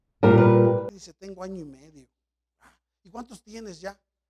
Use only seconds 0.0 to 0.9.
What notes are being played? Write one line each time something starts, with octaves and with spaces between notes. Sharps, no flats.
A#2 G3 A#4
B4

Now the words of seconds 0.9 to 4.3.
dice, tengo año y medio. Ah, ¿Y cuántos tienes ya?